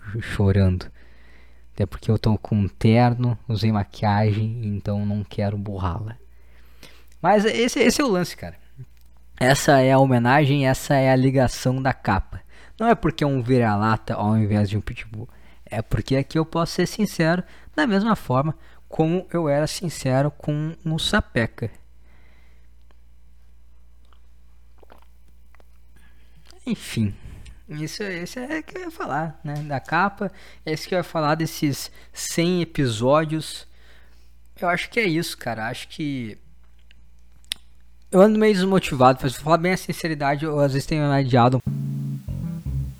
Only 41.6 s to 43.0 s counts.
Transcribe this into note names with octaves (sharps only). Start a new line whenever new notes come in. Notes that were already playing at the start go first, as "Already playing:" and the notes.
C#3 G3 A3
F1
E3 G3
C2 C#3